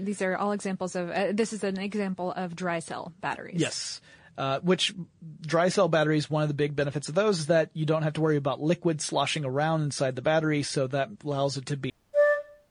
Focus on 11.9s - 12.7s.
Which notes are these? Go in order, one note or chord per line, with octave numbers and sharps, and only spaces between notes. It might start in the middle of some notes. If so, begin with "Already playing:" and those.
D5